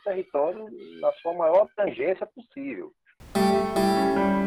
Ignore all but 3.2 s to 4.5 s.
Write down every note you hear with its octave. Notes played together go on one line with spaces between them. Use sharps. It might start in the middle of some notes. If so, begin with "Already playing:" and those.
G3 A3
A3
G3 E4
C#4
G3